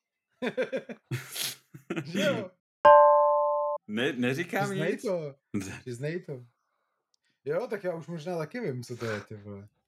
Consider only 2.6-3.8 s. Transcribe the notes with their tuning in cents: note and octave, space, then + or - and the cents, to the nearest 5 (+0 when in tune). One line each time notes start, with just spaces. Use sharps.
D5 +0 A5 +0 C6 +0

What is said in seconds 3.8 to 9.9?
ne, neříkám Přiznej nic. to. Přiznej to. Jo, tak já už možná taky vím, co to je, ty vole.